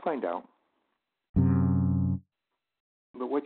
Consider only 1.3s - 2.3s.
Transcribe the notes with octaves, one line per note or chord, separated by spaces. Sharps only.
F#2 C3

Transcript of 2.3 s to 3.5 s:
But what